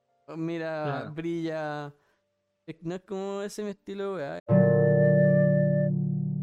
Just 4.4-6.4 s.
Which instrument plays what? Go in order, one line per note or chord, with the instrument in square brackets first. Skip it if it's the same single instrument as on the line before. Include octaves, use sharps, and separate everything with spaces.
[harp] A#2 D3 F#3 [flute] D5